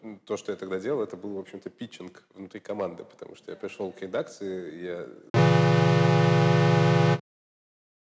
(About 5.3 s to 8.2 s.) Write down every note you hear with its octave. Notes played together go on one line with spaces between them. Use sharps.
A#2 C#3 E3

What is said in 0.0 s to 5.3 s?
то, что я тогда делал, это был, в общем-то, питчинг внутри команды, потому что я пришел к редакции, я,